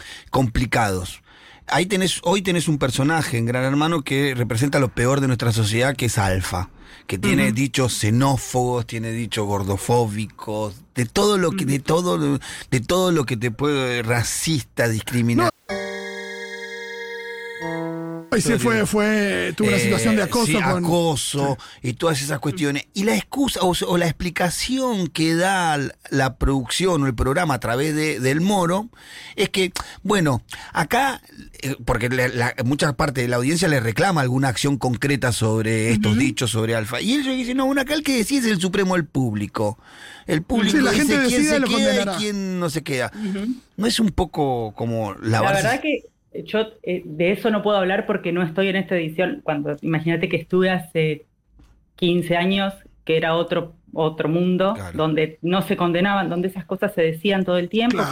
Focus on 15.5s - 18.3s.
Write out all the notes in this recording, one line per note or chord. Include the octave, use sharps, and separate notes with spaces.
G3 A#4 F#5 C#6 G#6 A#6 C7
E3 A#5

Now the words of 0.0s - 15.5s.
complicados? Ahí tenés, hoy tenés un personaje en Gran Hermano que representa lo peor de nuestra sociedad, que es Alfa, que tiene dichos xenófobos, tiene dichos gordofóbicos, de todo lo que, de todo, de todo lo que te puede, racista, discriminatorio.